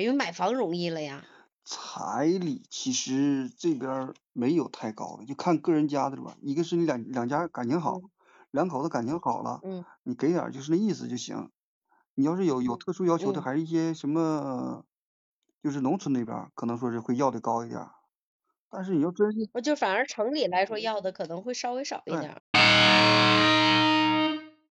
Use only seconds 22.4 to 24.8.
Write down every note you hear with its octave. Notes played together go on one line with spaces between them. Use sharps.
D#4 F#5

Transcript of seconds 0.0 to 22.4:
因为买房容易了呀。彩礼其实这边没有太高的，就看个人家的了吧。一个是你两两家感情好，两口子感情好了，嗯，你给点就是那意思就行。你要是有有特殊要求的，还是一些什么？就是农村那边可能说是会要的高一点，但是你要真是，就反而城里来说要的可能会稍微少一点。